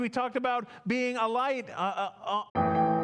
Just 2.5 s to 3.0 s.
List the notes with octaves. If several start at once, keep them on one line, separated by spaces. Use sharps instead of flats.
A1 A2 E3 G5
G5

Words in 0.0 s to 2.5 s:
we talked about being a light, a, a,